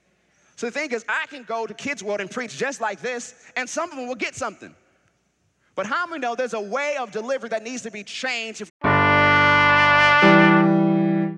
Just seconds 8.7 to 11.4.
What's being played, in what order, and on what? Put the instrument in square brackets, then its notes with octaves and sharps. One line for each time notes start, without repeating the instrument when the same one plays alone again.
[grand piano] G1 [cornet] D4
[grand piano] E3 G3